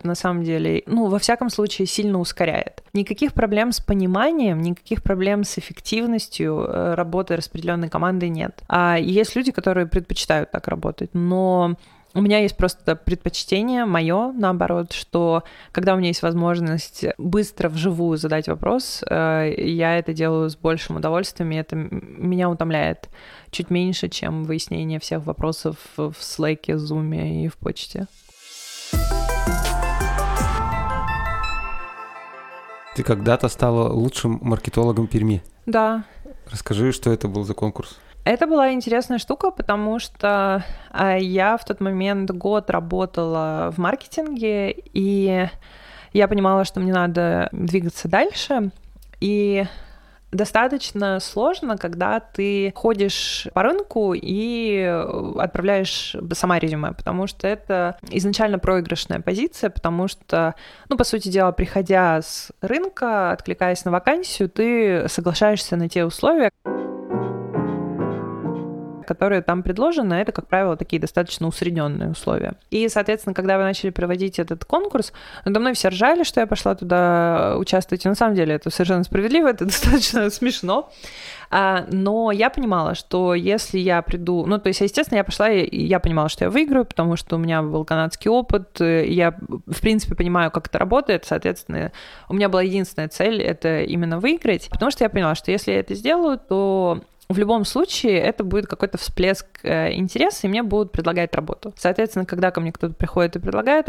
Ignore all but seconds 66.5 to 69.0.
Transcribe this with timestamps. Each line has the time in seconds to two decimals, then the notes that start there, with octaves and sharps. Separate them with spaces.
66.65 G3 C4 D#4 F#4 B4
67.10 B2 G3 A#3 D#4 F#4
67.54 F2 D3 F3 G#3
67.99 A2 E3 G3 B3 E4
68.44 D3 F3 A#3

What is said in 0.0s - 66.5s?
на самом деле, ну, во всяком случае, сильно ускоряет. Никаких проблем с пониманием, никаких проблем с эффективностью э, работы распределенной команды нет. А есть люди, которые предпочитают так работать, но у меня есть просто предпочтение мое, наоборот, что когда у меня есть возможность быстро вживую задать вопрос, э, я это делаю с большим удовольствием, и это меня утомляет чуть меньше, чем выяснение всех вопросов в Slack, Zoom и в почте. Ты когда-то стала лучшим маркетологом Перми. Да. Расскажи, что это был за конкурс. Это была интересная штука, потому что а, я в тот момент год работала в маркетинге, и я понимала, что мне надо двигаться дальше. И достаточно сложно, когда ты ходишь по рынку и отправляешь сама резюме, потому что это изначально проигрышная позиция, потому что, ну, по сути дела, приходя с рынка, откликаясь на вакансию, ты соглашаешься на те условия,